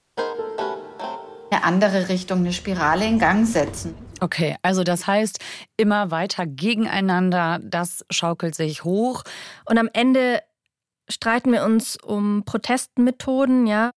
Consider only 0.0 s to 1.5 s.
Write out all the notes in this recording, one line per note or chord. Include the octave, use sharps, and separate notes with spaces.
B3 D#4 G#4 A#4 C5
A4
A3 C#4 F#4 G4 B4
F#3 A3 C4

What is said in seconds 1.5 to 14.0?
eine andere Richtung eine Spirale in Gang setzen. Okay, also das heißt, immer weiter gegeneinander, das schaukelt sich hoch. Und am Ende streiten wir uns um Protestmethoden, ja.